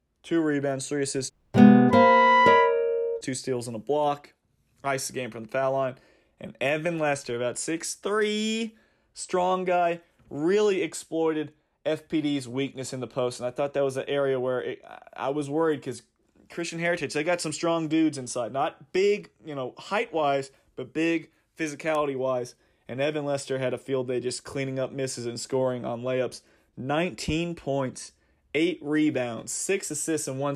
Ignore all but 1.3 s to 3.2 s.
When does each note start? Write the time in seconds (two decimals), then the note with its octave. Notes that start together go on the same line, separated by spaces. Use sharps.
1.54 C3 G#3 B3
1.93 A#3 A#4 C5 B5
2.46 A#4 C#5 D#5